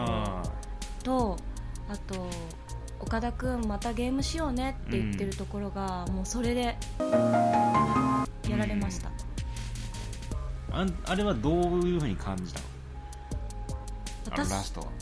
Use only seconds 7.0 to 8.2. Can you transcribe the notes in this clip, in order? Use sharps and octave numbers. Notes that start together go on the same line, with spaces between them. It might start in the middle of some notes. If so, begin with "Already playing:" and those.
Already playing: C4 D#4 D#5
A#2 D#5
D#4 F5
A#2 G#5
D2 C6
C3 D#6